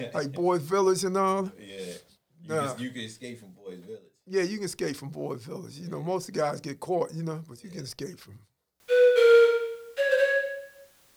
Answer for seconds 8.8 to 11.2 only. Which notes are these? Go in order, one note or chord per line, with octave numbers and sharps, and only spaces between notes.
B4
A#4
C#5
C5
C#5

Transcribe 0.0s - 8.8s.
like Boys Village and all. Yeah. You, Nah. can, you can escape from Boys Village. Yeah, you can escape from Boys Village. You know, most of the guys get caught, you know, but you can escape from.